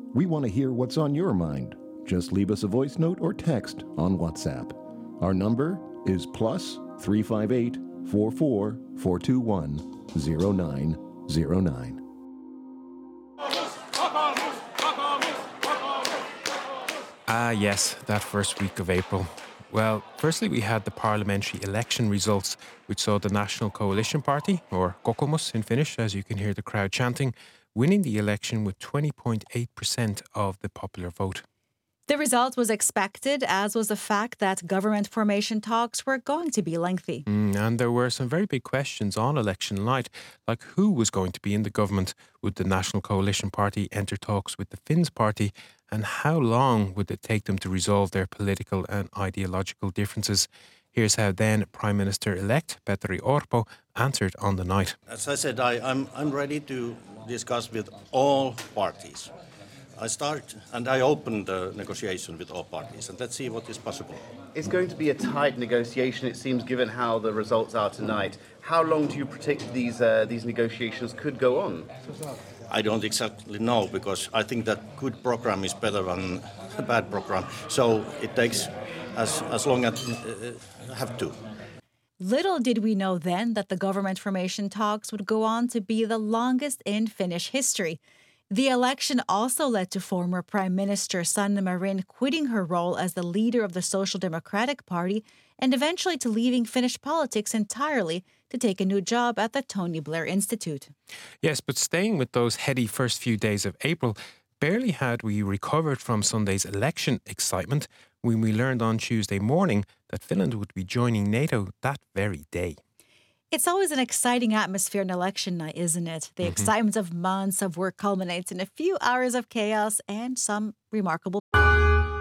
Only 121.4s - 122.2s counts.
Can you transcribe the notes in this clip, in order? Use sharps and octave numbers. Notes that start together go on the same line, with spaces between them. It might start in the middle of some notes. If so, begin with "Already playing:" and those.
D#2 G#4 D6 F#6